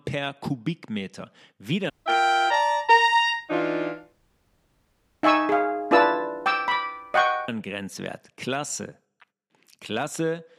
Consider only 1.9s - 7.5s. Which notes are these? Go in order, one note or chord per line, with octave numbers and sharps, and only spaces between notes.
F4 A#4 E5 G5
D5 A5 A#5
A#5
E3 D4 D#4 F4
D#4 E5 G#5 C#6 E6
G#4 F5
D4 E4 F4 B4 A5 E6
G5 D6 E6
B5 D6
D#5 F#5 G5 C#6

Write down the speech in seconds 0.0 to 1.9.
per Kubikmeter. Wieder